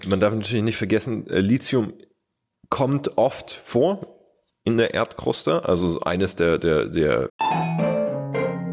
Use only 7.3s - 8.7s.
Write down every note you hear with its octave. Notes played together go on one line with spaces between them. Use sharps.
A5
E3 F#5 G#5
A3 C5 D5
C#3
F2 A#4 C5